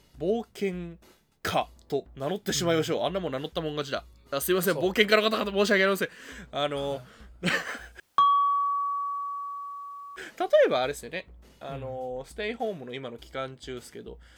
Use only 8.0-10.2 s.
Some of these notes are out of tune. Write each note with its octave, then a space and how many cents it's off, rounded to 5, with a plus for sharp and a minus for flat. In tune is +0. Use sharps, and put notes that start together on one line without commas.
C#6 +40